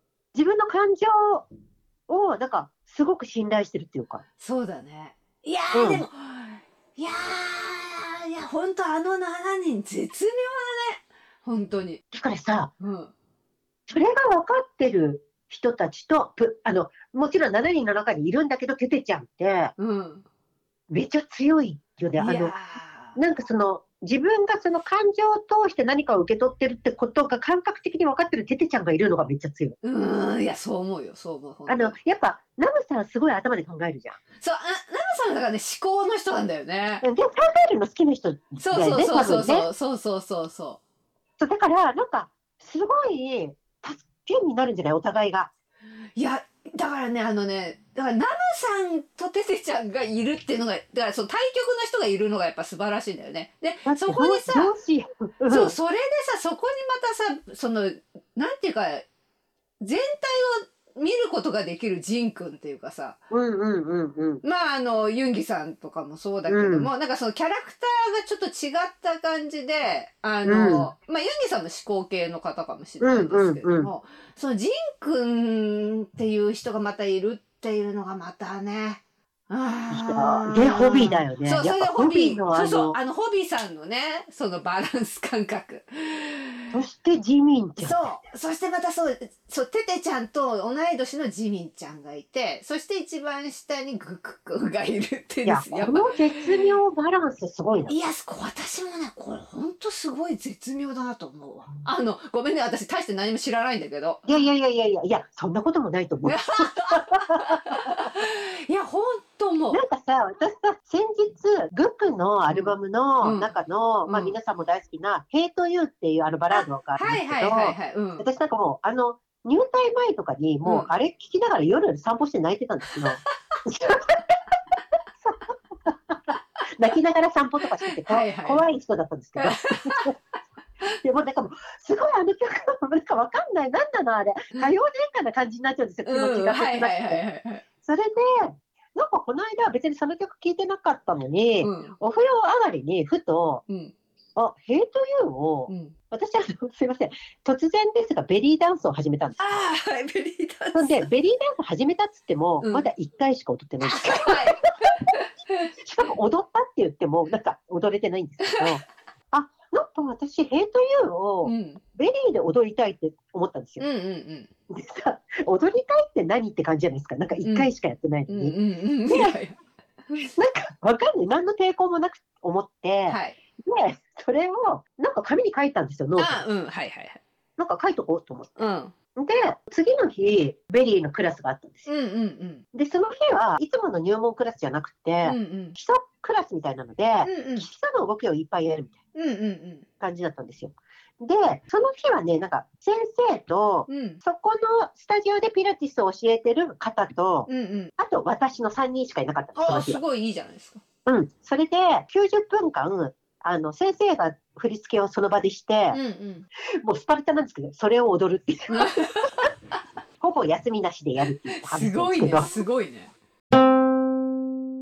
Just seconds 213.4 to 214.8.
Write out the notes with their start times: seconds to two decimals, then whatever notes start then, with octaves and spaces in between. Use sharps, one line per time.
213.52 C4